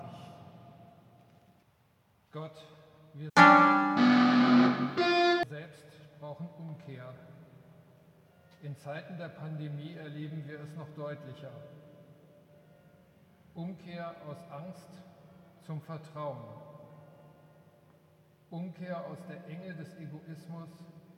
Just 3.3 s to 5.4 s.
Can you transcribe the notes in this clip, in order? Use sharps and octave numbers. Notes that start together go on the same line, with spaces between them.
G3 C#4 D4
C#2 B3
F4 F5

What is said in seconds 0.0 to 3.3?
dich. Gott, wir